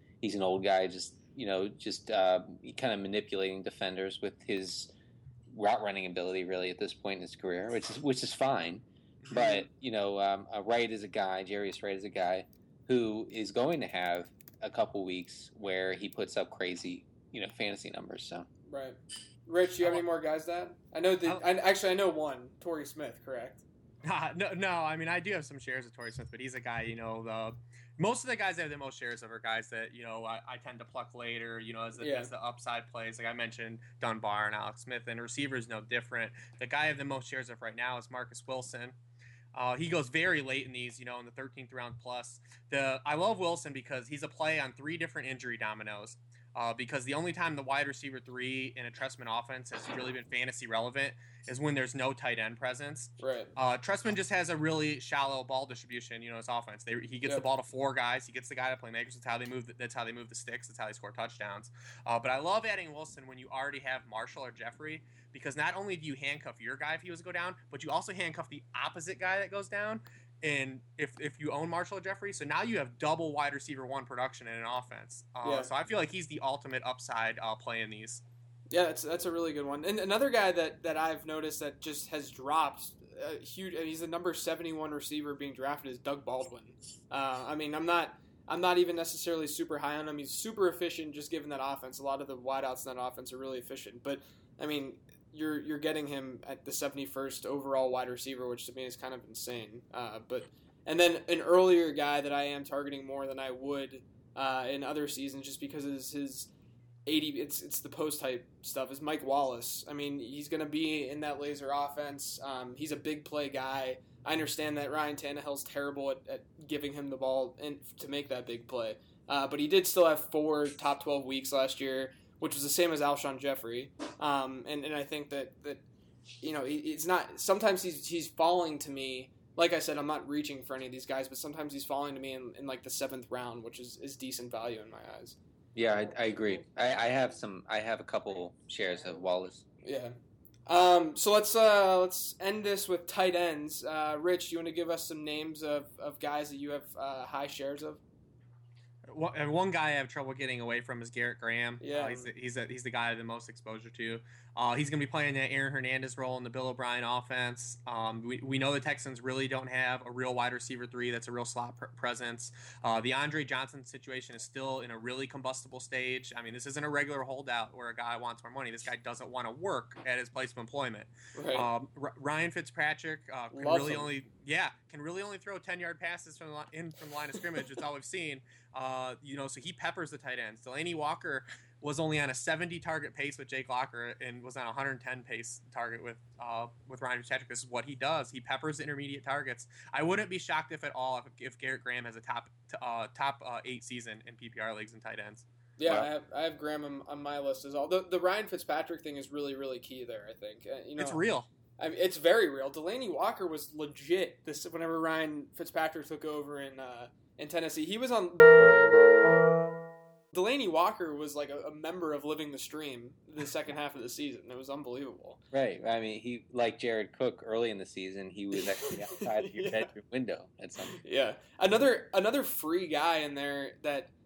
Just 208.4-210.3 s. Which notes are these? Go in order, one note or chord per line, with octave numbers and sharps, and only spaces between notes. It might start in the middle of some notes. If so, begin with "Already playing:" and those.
Already playing: E3 A#4
A2
A2 A#4
E3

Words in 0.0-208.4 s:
He's an old guy, just you know, just uh, kind of manipulating defenders with his route running ability. Really, at this point in his career, which is which is fine. But you know, um, uh, Wright is a guy. Jarius Wright is a guy who is going to have a couple weeks where he puts up crazy, you know, fantasy numbers. So. Right. Rich, do you have any more guys that I know The, I, actually, I know one. Torrey Smith, correct? No, no. I mean, I do have some shares of Torrey Smith, but he's a guy. You know, the most of the guys I have the most shares of are guys that you know I, I tend to pluck later. You know, as the, Yeah. as the upside plays, like I mentioned, Dunbar and Alex Smith, and receivers no different. The guy I have the most shares of right now is Marquess Wilson. Uh, he goes very late in these, you know, in the 13th round plus. The I love Wilson because he's a play on three different injury dominoes. Uh, because the only time the wide receiver three in a Trestman offense has really been fantasy relevant is when there's no tight end presence. Right. Uh, Trestman just has a really shallow ball distribution. You know, his offense. They, he gets Yep. the ball to four guys. He gets the guy to playmakers. That's how they move. The, that's how they move the sticks. That's how they score touchdowns. Uh, but I love adding Wilson when you already have Marshall or Jeffery because not only do you handcuff your guy if he was to go down, but you also handcuff the opposite guy that goes down. And if, if you own Marshall Jeffery, so now you have double wide receiver one production in an offense. Uh, Yeah. So I feel like he's the ultimate upside uh, play in these. Yeah, that's that's a really good one. And another guy that, that I've noticed that just has dropped uh, huge. and He's the number seventy one receiver being drafted is Doug Baldwin. Uh, I mean, I'm not I'm not even necessarily super high on him. He's super efficient, just given that offense. A lot of the wideouts in that offense are really efficient. But I mean, you're you're getting him at the seventy first overall wide receiver, which to me is kind of insane. Uh, but and then an earlier guy that I am targeting more than I would uh, in other seasons, just because his, his 80 it's it's the post type stuff is Mike Wallace. I mean, he's going to be in that Lazor offense. Um, he's a big play guy. I understand that Ryan Tannehill's terrible at, at giving him the ball and to make that big play. Uh, but he did still have four top 12 weeks last year, which was the same as Alshon Jeffery. Um, and, and I think that, that you know, he, it's not sometimes he's he's falling to me. Like I said, I'm not reaching for any of these guys, but sometimes he's falling to me in, in like the seventh round, which is, is decent value in my eyes. Yeah, I, I agree. I, I have some. I have a couple shares of Wallace. Yeah. Um, so let's uh, let's end this with tight ends. Uh, Rich, you want to give us some names of, of guys that you have uh, high shares of? One, one guy I have trouble getting away from is Garrett Graham. Yeah. Uh, he's the, he's, a, he's the guy I the most exposure to. Uh, he's going to be playing that Aaron Hernandez role in the Bill O'Brien offense. Um, we, we know the Texans really don't have a real wide receiver three that's a real slot pr- presence. Uh, the Andre Johnson situation is still in a really combustible stage. I mean, this isn't a regular holdout where a guy wants more money. This guy doesn't want to work at his place of employment. Right. Um, R- Ryan Fitzpatrick uh, can Love really him. only yeah can really only throw ten yard passes from the, in from the line of scrimmage. That's all we've seen. Uh, you know, so he peppers the tight ends. Delanie Walker was only on a 70 target pace with Jake Locker and was on a 110 pace target with uh, with Ryan Fitzpatrick. This is what he does. He peppers intermediate targets. I wouldn't be shocked if at all if, if Garrett Graham has a top uh, top uh, eight season in PPR leagues and tight ends. Yeah, Wow. I have I have Graham on, on my list as well. The, the Ryan Fitzpatrick thing is really really key there. I think uh, you know it's real. I mean, it's very real. Delanie Walker was legit. This whenever Ryan Fitzpatrick took over in uh, in Tennessee, he was on.